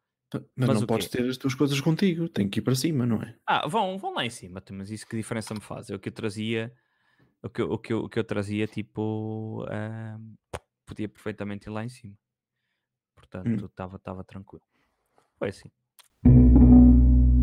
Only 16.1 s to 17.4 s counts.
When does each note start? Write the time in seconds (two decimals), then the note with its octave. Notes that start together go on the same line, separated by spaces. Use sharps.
16.25 B1 B2 B3
16.55 C#4
16.61 B3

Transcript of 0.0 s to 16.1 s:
Mas, Mas não podes ter as tuas coisas contigo, tem que ir para cima, não é? Ah, vão, vão lá em cima, mas isso que diferença me faz? É o que eu trazia, o que, eu- o que, o que eu trazia, tipo, ah, podia perfeitamente ir lá em cima. Portanto, estava tava tranquilo. Foi assim.